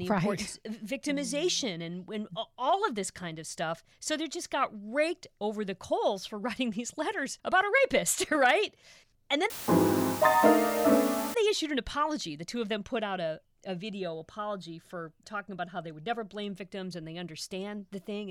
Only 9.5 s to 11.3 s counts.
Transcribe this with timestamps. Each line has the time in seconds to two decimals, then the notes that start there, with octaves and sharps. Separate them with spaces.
9.68 F2 G#2 E3 F#3
10.22 D#5 F#5 A#5 C6 D#6 A6
10.43 A3 D4 D#4 A#4 D5 F5
10.85 A3 B3 C#4 D4 E5